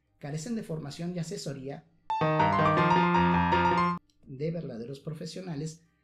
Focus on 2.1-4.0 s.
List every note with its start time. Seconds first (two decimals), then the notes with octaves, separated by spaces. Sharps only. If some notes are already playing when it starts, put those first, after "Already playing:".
Already playing: A5
2.21 D#3
2.39 G2 A#5
2.52 C6
2.59 D#3
2.65 D6
2.77 F3 C6
2.90 A#5
2.96 F3
3.03 C6
3.14 F2 A#5
3.34 F2
3.52 F3 A#5
3.65 A#5
3.71 F3
3.78 C6